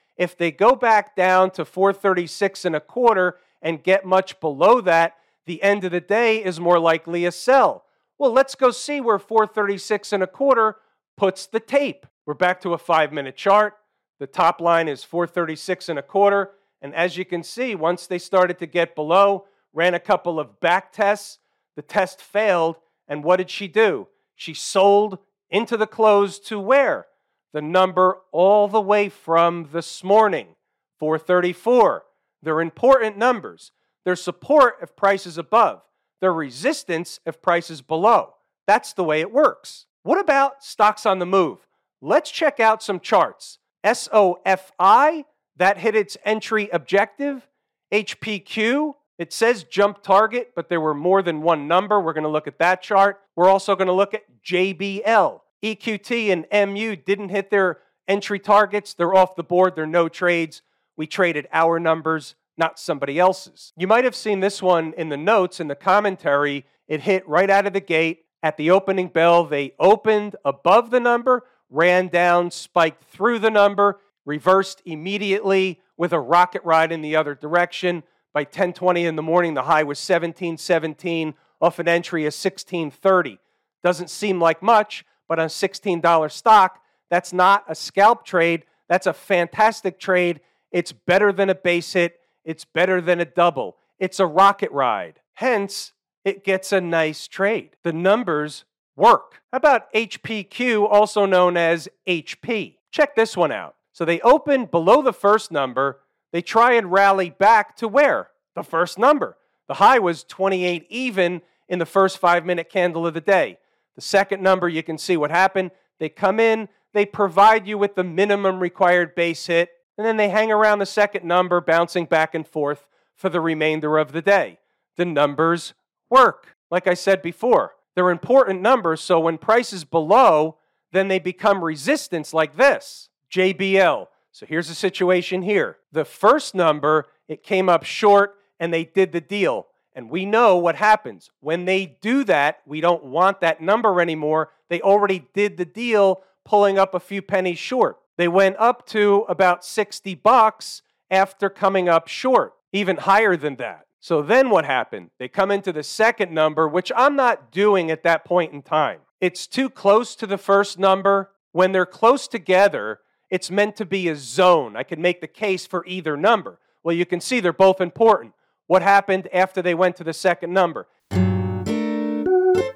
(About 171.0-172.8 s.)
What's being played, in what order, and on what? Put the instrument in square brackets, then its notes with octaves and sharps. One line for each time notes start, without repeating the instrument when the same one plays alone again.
[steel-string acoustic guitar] G2 A#2 F#3
A3 D4 A#4
[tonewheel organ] F#4
[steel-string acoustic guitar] A4 C5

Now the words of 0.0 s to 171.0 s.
if they go back down to 436 and a quarter and get much below that, the end of the day is more likely a sell. Well, let's go see where 436 and a quarter puts the tape. We're back to a five minute chart. The top line is 436 and a quarter. And as you can see, once they started to get below, ran a couple of back tests, the test failed. And what did she do? She sold into the close to where? The number all the way from this morning, 434. They're important numbers. Their support if price is above, their resistance if price is below. That's the way it works. What about stocks on the move? Let's check out some charts. SOFI, that hit its entry objective. HPQ, it says jump target, but there were more than one number. We're going to look at that chart. We're also going to look at JBL. EQT and MU didn't hit their entry targets. They're off the board. They're no trades. We traded our numbers not somebody else's. You might have seen this one in the notes, in the commentary. It hit right out of the gate at the opening bell. They opened above the number, ran down, spiked through the number, reversed immediately with a rocket ride in the other direction. By 10:20 in the morning, the high was 1717 off an entry of 1630. Doesn't seem like much, but on $16 stock, that's not a scalp trade. That's a fantastic trade. It's better than a base hit. It's better than a double. It's a rocket ride. Hence, it gets a nice trade. The numbers work. How about HPQ, also known as HP? Check this one out. So they open below the first number. They try and rally back to where? The first number. The high was 28 even in the first five minute candle of the day. The second number, you can see what happened. They come in, they provide you with the minimum required base hit and then they hang around the second number, bouncing back and forth for the remainder of the day. The numbers work. Like I said before, they're important numbers, so when price is below, then they become resistance like this JBL. So here's the situation here. The first number, it came up short and they did the deal. And we know what happens. When they do that, we don't want that number anymore. They already did the deal, pulling up a few pennies short. They went up to about 60 bucks after coming up short, even higher than that. So then what happened? They come into the second number, which I'm not doing at that point in time. It's too close to the first number. When they're close together, it's meant to be a zone. I can make the case for either number. Well, you can see they're both important. What happened after they went to the second number?